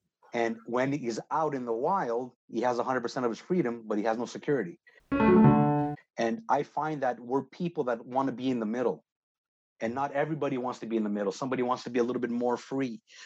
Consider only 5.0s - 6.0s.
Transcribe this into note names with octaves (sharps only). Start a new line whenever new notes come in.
C#4
A3
F#3
A3
D3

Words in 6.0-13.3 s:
And I find that we're people that want to be in the middle. And not everybody wants to be in the middle. Somebody wants to be a little bit more free.